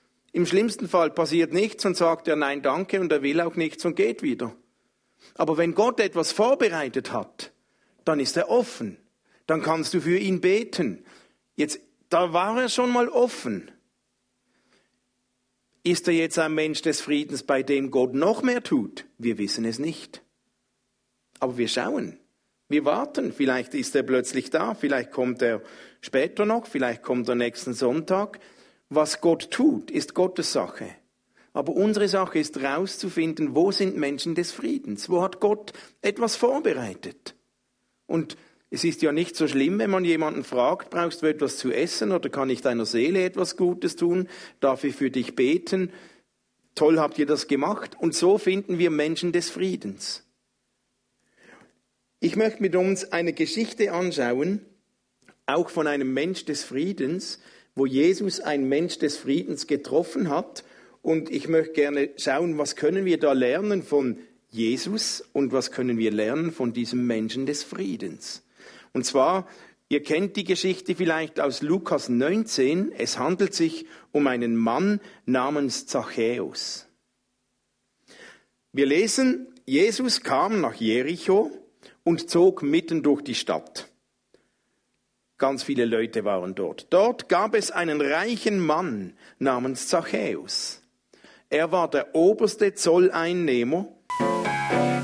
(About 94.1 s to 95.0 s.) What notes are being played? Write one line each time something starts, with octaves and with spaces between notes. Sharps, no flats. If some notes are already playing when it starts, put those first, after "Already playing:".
Already playing: B5
F3 A3 C#4
C#2 G#5
C#3 F3 B3 D4 F#5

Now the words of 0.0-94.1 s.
Im schlimmsten Fall passiert nichts und sagt er nein, danke und er will auch nichts und geht wieder. Aber wenn Gott etwas vorbereitet hat, dann ist er offen. Dann kannst du für ihn beten. Jetzt, da war er schon mal offen. Ist er jetzt ein Mensch des Friedens, bei dem Gott noch mehr tut? Wir wissen es nicht. Aber wir schauen. Wir warten. Vielleicht ist er plötzlich da. Vielleicht kommt er später noch. Vielleicht kommt er nächsten Sonntag. Was Gott tut, ist Gottes Sache. Aber unsere Sache ist herauszufinden, wo sind Menschen des Friedens? Wo hat Gott etwas vorbereitet? Und es ist ja nicht so schlimm, wenn man jemanden fragt, brauchst du etwas zu essen oder kann ich deiner Seele etwas Gutes tun? Darf ich für dich beten? Toll habt ihr das gemacht. Und so finden wir Menschen des Friedens. Ich möchte mit uns eine Geschichte anschauen, auch von einem Mensch des Friedens, wo Jesus ein Mensch des Friedens getroffen hat. Und ich möchte gerne schauen, was können wir da lernen von Jesus und was können wir lernen von diesem Menschen des Friedens. Und zwar, ihr kennt die Geschichte vielleicht aus Lukas 19. Es handelt sich um einen Mann namens Zachäus. Wir lesen, Jesus kam nach Jericho und zog mitten durch die Stadt. Ganz viele Leute waren dort. Dort gab es einen reichen Mann namens Zachäus. Er war der oberste Zolleinnehmer